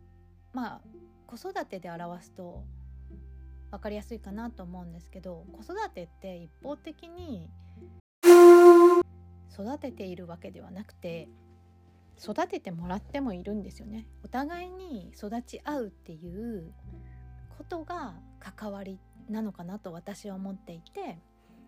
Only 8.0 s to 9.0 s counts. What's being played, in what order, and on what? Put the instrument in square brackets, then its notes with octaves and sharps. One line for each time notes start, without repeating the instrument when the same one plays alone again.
[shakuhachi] F4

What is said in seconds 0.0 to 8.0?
まあ子育てで表すと分かりやすいかなと思うんですけど子育てって一方的に